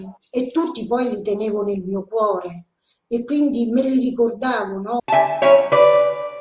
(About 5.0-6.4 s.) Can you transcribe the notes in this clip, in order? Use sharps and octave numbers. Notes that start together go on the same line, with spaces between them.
A5
D3 E5 G#5
F#3 C#4 E4 C#5 E5
D3 B4 D5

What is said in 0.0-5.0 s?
e, tutti poi li tenevo nel mio cuore e quindi me li ricordavo no?